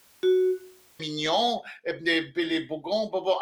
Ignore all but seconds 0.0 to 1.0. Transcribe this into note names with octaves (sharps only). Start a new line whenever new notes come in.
F#4